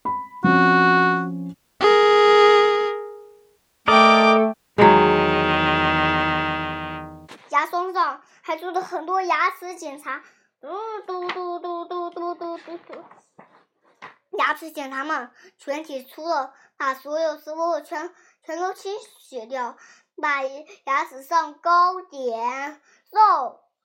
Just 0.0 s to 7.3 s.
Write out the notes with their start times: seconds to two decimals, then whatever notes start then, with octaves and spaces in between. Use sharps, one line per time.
0.05 B5
0.44 F3 C4 C#4 F#4
1.81 G#4 A#4
3.88 A3 A4 A#4 D5 D#5 G5 D6
4.78 E2 D#3 F#3 G#3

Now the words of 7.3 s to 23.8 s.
牙刷上还住着很多牙齿检查，嘟嘟嘟嘟嘟嘟嘟嘟嘟。牙齿检查们全体出了，把所有食物全全都清洗掉，把牙齿上糕点、肉、